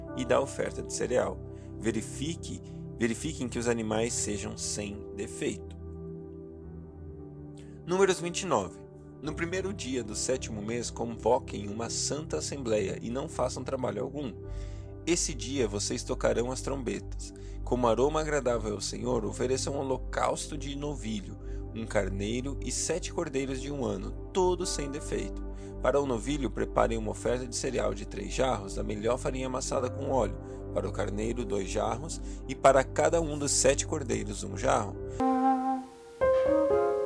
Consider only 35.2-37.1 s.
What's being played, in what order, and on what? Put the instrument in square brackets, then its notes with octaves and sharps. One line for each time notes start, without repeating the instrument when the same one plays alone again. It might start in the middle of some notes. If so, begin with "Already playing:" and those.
Already playing: [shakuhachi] C4 [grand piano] A#4
[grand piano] C5
[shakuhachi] D#4 [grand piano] C#5
[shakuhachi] F4 [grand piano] G#4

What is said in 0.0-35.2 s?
e da oferta de cereal. Verifique Verifiquem que os animais sejam sem defeito. Números 29. No primeiro dia do sétimo mês, convoquem uma santa assembleia e não façam trabalho algum. Esse dia vocês tocarão as trombetas. Como aroma agradável ao Senhor, ofereçam um holocausto de novilho, um carneiro e sete cordeiros de um ano, todos sem defeito. Para o novilho, preparem uma oferta de cereal de três jarros da melhor farinha amassada com óleo, para o carneiro dois jarros e para cada um dos sete cordeiros um jarro.